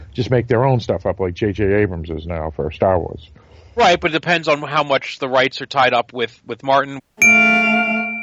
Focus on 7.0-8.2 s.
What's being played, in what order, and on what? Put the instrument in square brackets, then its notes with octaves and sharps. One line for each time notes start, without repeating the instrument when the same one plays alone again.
[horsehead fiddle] A3 F5 [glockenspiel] D7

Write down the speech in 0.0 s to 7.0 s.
just make their own stuff up, like J.J. Abrams is now for Star Wars. right, but it depends on how much the rights are tied up with with Martin.